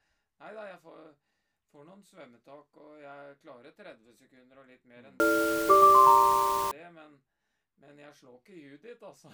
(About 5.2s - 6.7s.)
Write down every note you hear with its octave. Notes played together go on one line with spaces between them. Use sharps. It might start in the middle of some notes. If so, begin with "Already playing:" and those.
Already playing: E4 A4 D5 F6
G4 D5 D6
D6
C6
A#5